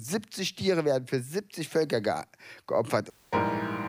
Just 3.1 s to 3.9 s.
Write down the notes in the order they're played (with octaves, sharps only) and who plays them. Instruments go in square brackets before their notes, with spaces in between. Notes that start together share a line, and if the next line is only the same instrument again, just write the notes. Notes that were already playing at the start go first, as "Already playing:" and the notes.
[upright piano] A#1 G#2 E3 G3 A#4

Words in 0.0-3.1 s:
70 Stiere werden für 70 Völker ge geopfert.